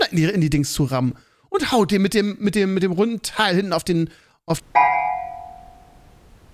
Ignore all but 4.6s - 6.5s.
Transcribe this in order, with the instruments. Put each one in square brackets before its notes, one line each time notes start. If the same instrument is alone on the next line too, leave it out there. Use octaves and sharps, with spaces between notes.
[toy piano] F5 F#5 G#5 A5 B5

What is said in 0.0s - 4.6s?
in die, in die Dings zu rammen und haut den mit dem, mit dem, mit dem runden Teil hinten auf den, auf